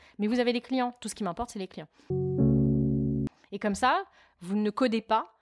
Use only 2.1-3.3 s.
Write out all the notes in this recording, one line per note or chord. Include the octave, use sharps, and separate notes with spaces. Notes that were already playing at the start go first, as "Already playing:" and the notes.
Already playing: F#2 C#3 F#3 F#4
C#2 C#3 A3 C#4